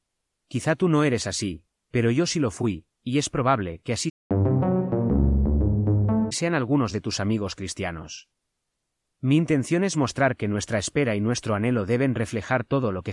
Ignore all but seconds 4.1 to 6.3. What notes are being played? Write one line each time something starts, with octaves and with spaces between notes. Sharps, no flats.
G2
C3
F#3
A#2
C#2
D2
G#2
G#2
A3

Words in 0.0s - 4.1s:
Quizá tú no eres así, pero yo sí lo fui, y es probable que así